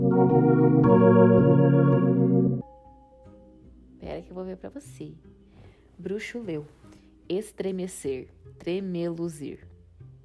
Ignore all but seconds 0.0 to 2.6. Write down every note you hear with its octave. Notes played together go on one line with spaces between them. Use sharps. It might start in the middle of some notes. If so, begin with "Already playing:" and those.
Already playing: C3 F#3 A#3
F#4 A#4
C3 D#3 A#3 F#4 A#4
A#2 F#3 A#3 A#4 C#5
C#3 F3 A#3
C3 F#3 A#3